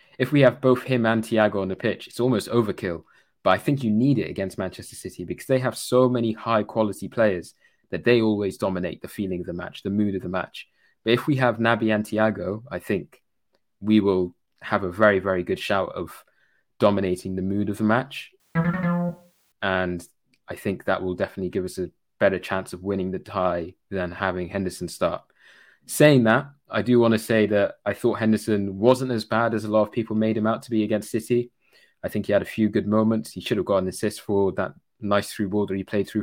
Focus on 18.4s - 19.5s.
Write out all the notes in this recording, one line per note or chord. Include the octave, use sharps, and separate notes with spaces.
E3
F3
F#3
F3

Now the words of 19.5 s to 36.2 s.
And I think that will definitely give us a better chance of winning the tie than having Henderson start. Saying that, I do want to say that I thought Henderson wasn't as bad as a lot of people made him out to be against City. I think he had a few good moments. He should have got an assist for that nice through ball that he played through